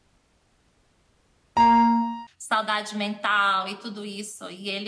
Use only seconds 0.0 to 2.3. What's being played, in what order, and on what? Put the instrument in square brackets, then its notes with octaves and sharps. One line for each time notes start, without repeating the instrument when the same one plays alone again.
[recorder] A#3 [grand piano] A#5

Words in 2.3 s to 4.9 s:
saudade mental e tudo isso. E ele